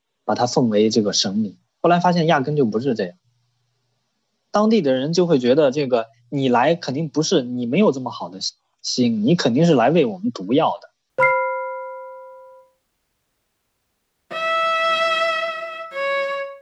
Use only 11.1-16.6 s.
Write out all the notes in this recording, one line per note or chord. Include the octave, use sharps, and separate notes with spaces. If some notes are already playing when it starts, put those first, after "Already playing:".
C5 B5 F6 C7
E5
C#5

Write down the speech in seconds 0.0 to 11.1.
把他奉为这个神明。后来发现压根就不是这样，当地的人就会觉得这个你来肯定不是你没有这么好的。心，你肯定是来喂我们毒药的。